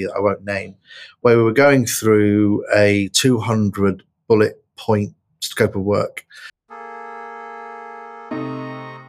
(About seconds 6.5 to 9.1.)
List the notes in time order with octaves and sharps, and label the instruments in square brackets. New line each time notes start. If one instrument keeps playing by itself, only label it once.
[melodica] A#3 G#4 A4
[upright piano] C3 A3 D#4 [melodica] D#5 A#5 C#6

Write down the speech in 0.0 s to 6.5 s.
that I won't name, where we were going through a 200 bullet point scope of work,